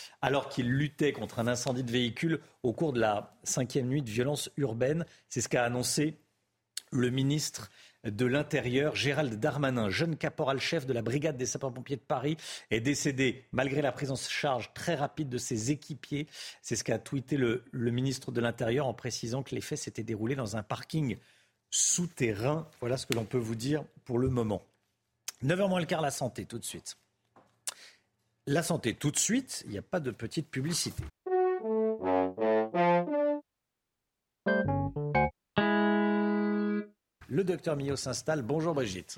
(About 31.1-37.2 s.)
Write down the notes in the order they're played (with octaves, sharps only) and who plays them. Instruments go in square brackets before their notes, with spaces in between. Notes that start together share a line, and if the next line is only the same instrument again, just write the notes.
[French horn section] F#4
A3
F#2
A2
F3
D4
[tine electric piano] G3 A3 C5 G6
G1 C#4
D3
D2 C5 F#5 G#5 C#7
[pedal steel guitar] G#3 E4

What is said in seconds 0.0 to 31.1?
alors qu'il luttait contre un incendie de véhicule au cours de la cinquième nuit de violence urbaine. C'est ce qu'a annoncé le ministre de l'Intérieur, Gérald Darmanin, jeune caporal-chef de la brigade des sapeurs-pompiers de Paris, est décédé malgré la prise en charge très rapide de ses équipiers. C'est ce qu'a tweeté le, ministre de l'Intérieur en précisant que les faits s'étaient déroulés dans un parking souterrain. Voilà ce que l'on peut vous dire pour le moment. 9h moins le quart, la santé, tout de suite. La santé, tout de suite, il n'y a pas de petite publicité.